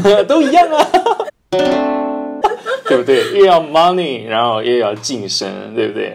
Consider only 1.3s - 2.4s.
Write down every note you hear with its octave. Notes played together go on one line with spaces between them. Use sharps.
F#3
D4
C4
A3